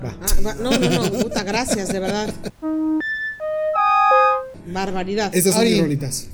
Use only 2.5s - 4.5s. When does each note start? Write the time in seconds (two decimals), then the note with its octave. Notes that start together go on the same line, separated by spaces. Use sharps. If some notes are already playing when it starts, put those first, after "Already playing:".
2.62 D#4
3.00 A6
3.40 D#5
3.76 G5 G#5 D#6
4.11 C5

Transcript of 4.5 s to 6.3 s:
Barbaridad. Estas son Ari, mis rolitas.